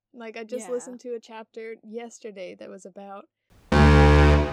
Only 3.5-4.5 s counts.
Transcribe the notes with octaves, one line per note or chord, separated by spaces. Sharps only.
D2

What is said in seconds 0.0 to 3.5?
Like, I just Yeah. listened to a chapter yesterday that was about